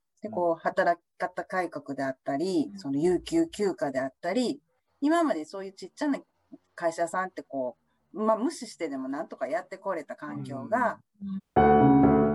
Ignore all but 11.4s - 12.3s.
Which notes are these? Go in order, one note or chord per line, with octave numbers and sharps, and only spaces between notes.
D2 F#5
C#3
D2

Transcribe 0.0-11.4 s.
で、こう、働き方改革であったり、その有給休暇であったり、今までそういうちっちゃな会社さんってこう、まあ無視してでもなんとかやってこれた環境が、